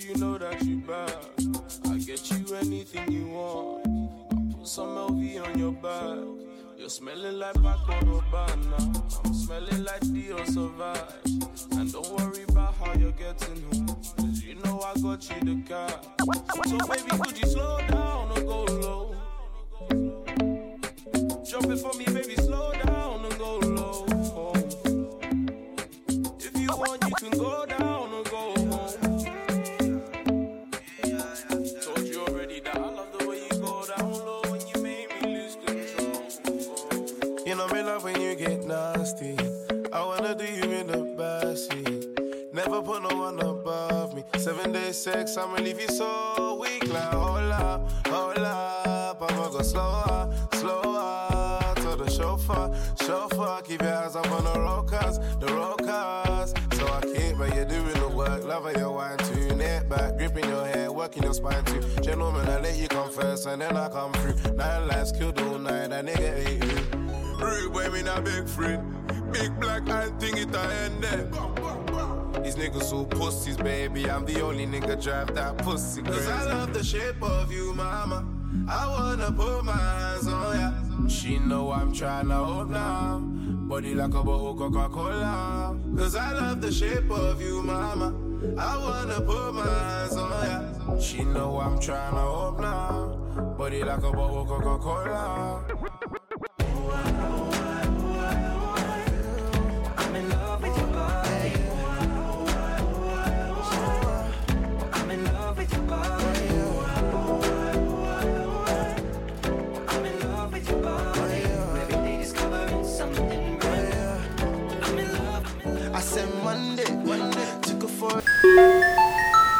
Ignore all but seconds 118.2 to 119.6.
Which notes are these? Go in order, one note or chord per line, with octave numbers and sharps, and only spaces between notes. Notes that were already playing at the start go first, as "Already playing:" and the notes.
G#6
F#4
F5
A6
A5
A#6
E6